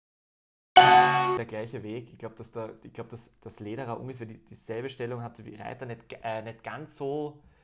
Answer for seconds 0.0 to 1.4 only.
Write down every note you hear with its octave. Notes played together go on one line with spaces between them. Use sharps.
F#4 F#5 A5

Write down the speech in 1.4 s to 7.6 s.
der gleiche Weg. Ich glaube, dass, da, glaub, dass, dass Lederer ungefähr die, dieselbe Stellung hatte wie Reiter, nicht, äh, nicht ganz so